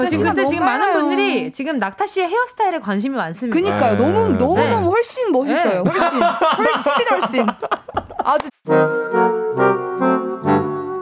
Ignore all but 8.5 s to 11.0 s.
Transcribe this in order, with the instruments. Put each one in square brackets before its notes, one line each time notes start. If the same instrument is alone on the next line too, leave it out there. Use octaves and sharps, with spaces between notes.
[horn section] D#3 F#3 C4 D#4 [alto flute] A#4
[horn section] F#3 A#3 F#4 A#4 [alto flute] A4
[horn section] C3 G3 C4 G4 A#4 [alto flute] F#4
[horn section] F#3 A3 C4
[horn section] G2 D3 A3 [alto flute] F#4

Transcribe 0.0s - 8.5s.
지금 근데 너무 지금 많은 빨라요. 분들이 지금 낙타 씨의 헤어스타일에 관심이 많습니다. 그니까요. 네. 너무 너무 네. 너무 훨씬 멋있어요. 네. 훨씬 훨씬 훨씬. 아주